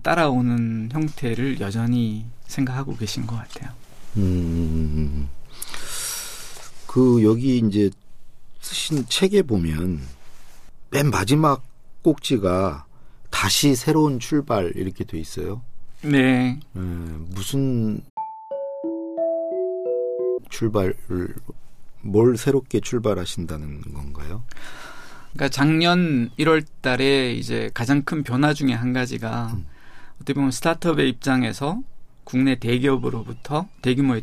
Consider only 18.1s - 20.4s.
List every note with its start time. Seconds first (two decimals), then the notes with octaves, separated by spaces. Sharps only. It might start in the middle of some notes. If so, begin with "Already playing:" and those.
18.17 A5
18.51 C#5
18.84 E4
19.17 E5
19.51 F#4
19.85 B4
20.19 F#4